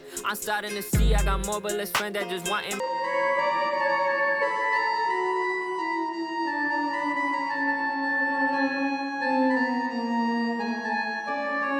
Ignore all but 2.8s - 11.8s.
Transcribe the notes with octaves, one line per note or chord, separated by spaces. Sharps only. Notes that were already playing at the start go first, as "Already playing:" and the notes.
Already playing: C5 A#5
C#5 B5
D5 A#5
C#5 A#5
A5
A#5
A5
A4 B5
A5
A#5
F#4 B5
E4 A#5
A#5
D4 A5
A#5
B5
C#4 B5
A#5
A5
A5
C#4
G#5
C4 A5
B5
B3 A#5
A#3 A#5
A3 G#5
A5
G#5
C#4 D5
C#5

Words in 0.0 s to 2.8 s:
I'm starting to see I got more but less friends that just wanting